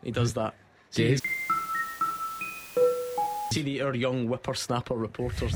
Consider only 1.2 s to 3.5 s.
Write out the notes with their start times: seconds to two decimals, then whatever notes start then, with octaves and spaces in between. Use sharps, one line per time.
1.24 C7
1.50 E6
1.75 A#6
2.01 E6
2.41 D#7
2.77 B4
3.18 G#5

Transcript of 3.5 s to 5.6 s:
see the our young whippersnapper reporters.